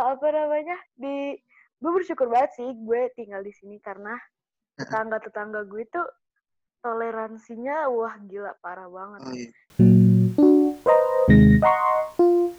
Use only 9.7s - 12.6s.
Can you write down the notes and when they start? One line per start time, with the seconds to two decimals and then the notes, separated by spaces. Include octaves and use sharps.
9.79 A#2 F#3
10.38 D4 F#4
10.86 B4 C5 D#5 A#5
11.28 D#2 C3 D#3 G#3 A#6
11.62 D#5 F#5 A#5 C6 C#6
12.19 F4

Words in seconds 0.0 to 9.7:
apa namanya di gue bersyukur banget sih gue tinggal di sini karena tetangga-tetangga gue itu toleransinya wah gila parah banget. oh iya.